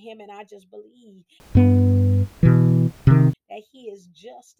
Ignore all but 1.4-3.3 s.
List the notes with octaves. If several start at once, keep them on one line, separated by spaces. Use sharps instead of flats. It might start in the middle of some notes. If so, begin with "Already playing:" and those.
G2 B3
B2 E3
C3 D#3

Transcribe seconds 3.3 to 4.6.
that he is just